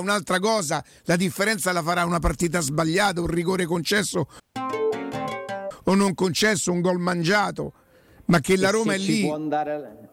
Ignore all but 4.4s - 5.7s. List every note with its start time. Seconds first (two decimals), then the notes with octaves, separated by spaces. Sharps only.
4.56 C4
4.69 D#4 A4
4.92 F#3 A#3 C#4
5.12 D2 D#3 C4
5.28 G4 C#5
5.49 G3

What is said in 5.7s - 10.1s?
o non concesso, un gol mangiato. Ma che la Roma è lì. Andare,